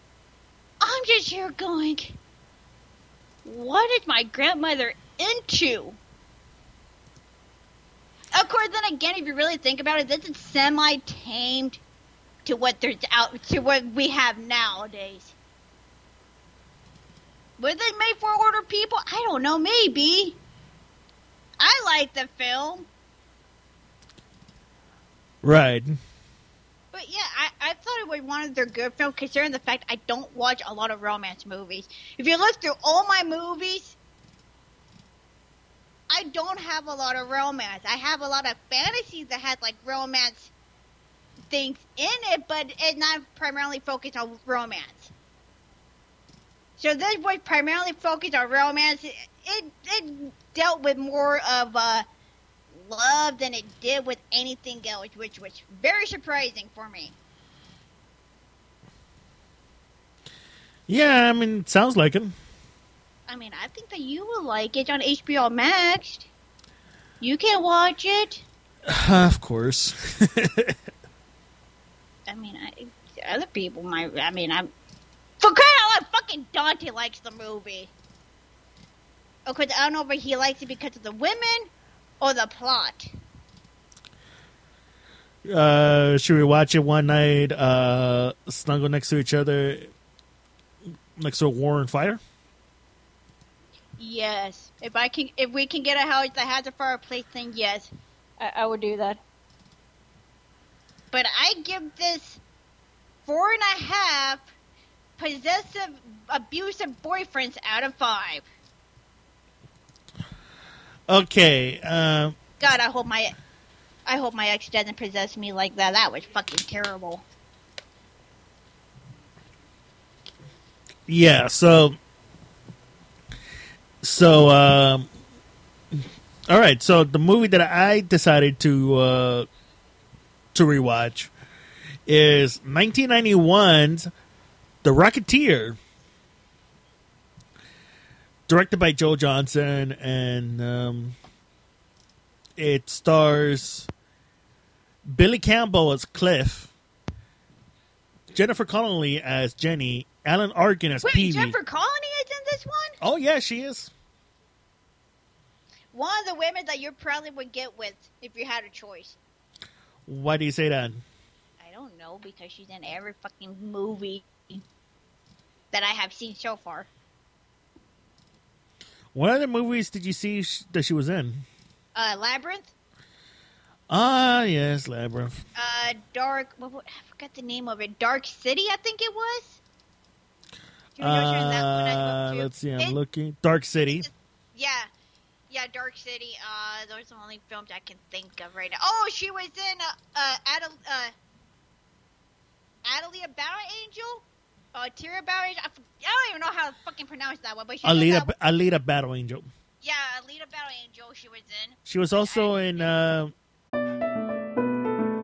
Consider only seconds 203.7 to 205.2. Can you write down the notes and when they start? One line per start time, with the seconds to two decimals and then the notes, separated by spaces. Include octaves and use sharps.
203.73 B2 D5
204.01 E5
204.16 A3
204.29 D5
204.57 B2 B4
204.85 A4
204.99 A3